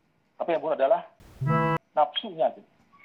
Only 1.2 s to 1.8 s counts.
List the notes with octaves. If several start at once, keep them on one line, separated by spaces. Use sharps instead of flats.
C3
D#3 E3 A3 E4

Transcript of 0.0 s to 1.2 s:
tapi yang bunuh adalah